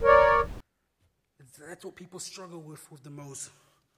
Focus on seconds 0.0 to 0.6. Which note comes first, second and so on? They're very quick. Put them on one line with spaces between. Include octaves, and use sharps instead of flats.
A#4 C#5 D5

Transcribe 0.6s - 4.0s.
that's what people struggle with with the most.